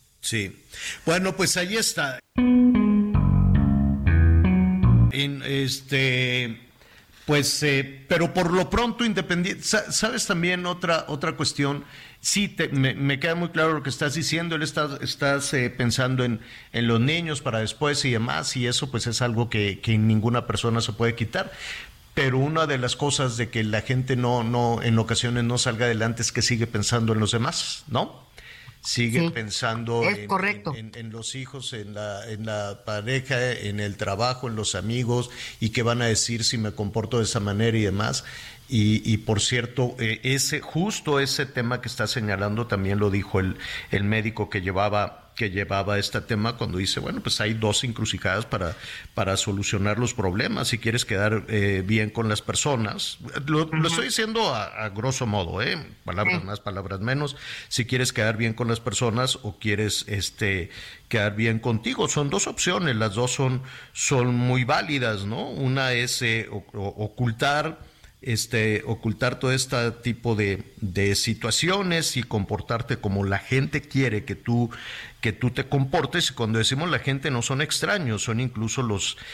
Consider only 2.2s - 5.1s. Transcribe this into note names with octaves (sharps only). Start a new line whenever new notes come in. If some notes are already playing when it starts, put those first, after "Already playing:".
B3
G#3
F#1
C#2
E2
F#3
A#1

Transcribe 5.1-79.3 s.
En este pues, eh, pero por lo pronto, independiente, sabes también otra, otra cuestión, sí, me, queda muy claro lo que estás diciendo, él está, estás eh, pensando en, en, los niños para después y demás, y eso pues es algo que, que ninguna persona se puede quitar. Pero una de las cosas de que la gente no, no, en ocasiones no salga adelante es que sigue pensando en los demás, ¿no? sigue pensando en, los hijos, en la, en la pareja, en el trabajo, en los amigos y qué van a decir si me comporto de esa manera y demás. Y, por cierto, eh, ese, justo ese tema que está señalando también lo dijo el, el médico que llevaba que llevaba este tema cuando dice, bueno, pues hay dos encrucijadas para, para solucionar los problemas. Si quieres quedar eh, bien con las personas, lo, estoy diciendo a, grosso modo, ¿eh? palabras más, palabras menos. Si quieres quedar bien con las personas o quieres este, quedar bien contigo, son dos opciones, las dos son, son muy válidas, ¿no? Una es eh, ocultar este, ocultar todo este tipo de, de, situaciones y comportarte como la gente quiere que tú, que tú te comportes. Y cuando decimos la gente no son extraños, son incluso los,